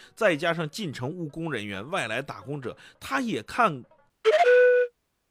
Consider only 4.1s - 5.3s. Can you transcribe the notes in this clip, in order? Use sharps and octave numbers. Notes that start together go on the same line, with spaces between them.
A4
D#5
F5
B4